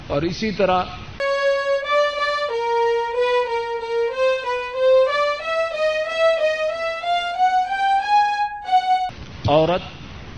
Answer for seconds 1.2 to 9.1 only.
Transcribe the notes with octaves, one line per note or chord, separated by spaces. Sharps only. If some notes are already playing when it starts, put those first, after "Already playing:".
Already playing: C#5
D5
D5
A#4
B4
A#4
A#4
C5
B4
C5
D5
E5
D#5
E5
D#5
E5
F5
F#5
G5
G#5
F#5